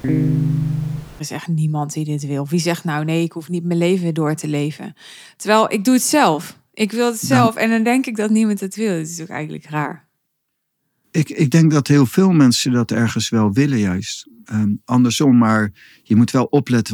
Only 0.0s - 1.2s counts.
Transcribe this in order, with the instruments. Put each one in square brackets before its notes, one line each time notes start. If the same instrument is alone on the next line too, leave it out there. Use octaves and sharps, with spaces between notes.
[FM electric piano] C3 D#3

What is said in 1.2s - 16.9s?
is echt niemand die dit wil. Wie zegt nou, nee, ik hoef niet mijn leven door te leven. Terwijl ik doe het zelf. Ik wil het zelf. En dan denk ik dat niemand het wil. Het is ook eigenlijk raar. Ik, ik denk dat heel veel mensen dat ergens wel willen, juist. Ehm, andersom, maar je moet wel opletten.